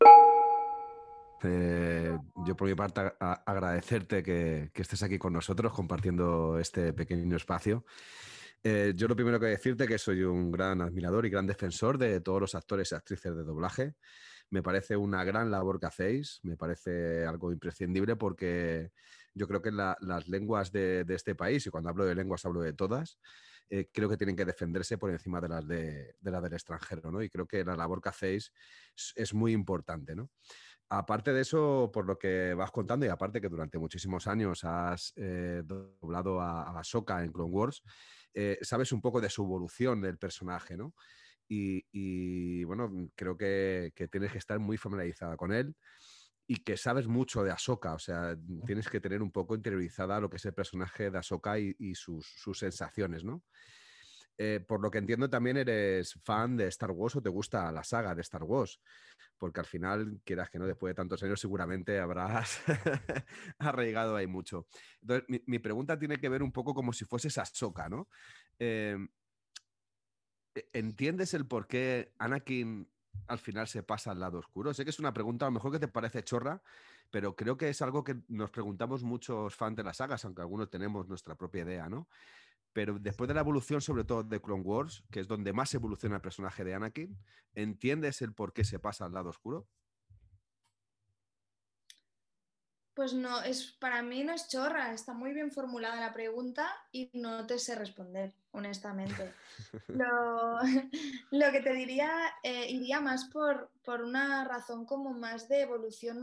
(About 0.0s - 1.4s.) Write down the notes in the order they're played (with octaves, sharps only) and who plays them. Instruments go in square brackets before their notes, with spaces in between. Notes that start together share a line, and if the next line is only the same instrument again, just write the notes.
[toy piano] A#4 G#5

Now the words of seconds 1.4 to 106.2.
Eh, yo por mi parte agradecerte que, estés aquí con nosotros compartiendo este pequeño espacio. Eh, yo lo primero que decirte que soy un gran admirador y gran defensor de todos los actores y actrices de doblaje. Me parece una gran labor que hacéis, me parece algo imprescindible porque yo creo que las lenguas de, este país, y cuando hablo de lenguas hablo de todas, eh, creo que tienen que defenderse por encima de las, de, del extranjero, ¿no? Y creo que la labor que hacéis es, muy importante, ¿no? Aparte de eso, por lo que vas contando, y aparte que durante muchísimos años has eh, doblado a, a en Clone Wars, eh, sabes un poco de su evolución del personaje, ¿no? Y, bueno, creo que, que, tienes que estar muy familiarizada con él y que sabes mucho de Ahsoka, o sea, tienes que tener un poco interiorizada lo que es el personaje de Ahsoka y, sus, sensaciones, ¿no? Eh, por lo que entiendo también eres fan de Star Wars o te gusta la saga de Star Wars, porque al final, quieras que no, después de tantos años seguramente habrás arraigado ahí mucho. Entonces, mi, pregunta tiene que ver un poco como si fueses Ahsoka, ¿no? Eh, ¿Entiendes el por qué Anakin al final se pasa al lado oscuro? Sé que es una pregunta a lo mejor que te parece chorra, pero creo que es algo que nos preguntamos muchos fans de las sagas, aunque algunos tenemos nuestra propia idea, ¿no? Pero después de la evolución, sobre todo de Clone Wars, que es donde más evoluciona el personaje de Anakin, ¿entiendes el por qué se pasa al lado oscuro? Pues no, es, para mí no es chorra, está muy bien formulada la pregunta y no te sé responder, honestamente. lo, que te diría eh, iría más por, por, una razón como más de evolución,